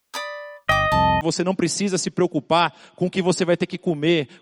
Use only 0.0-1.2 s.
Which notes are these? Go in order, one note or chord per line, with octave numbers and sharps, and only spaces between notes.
D5 B5 D#6
G1 D#5 G5 D6
C2 F2 A5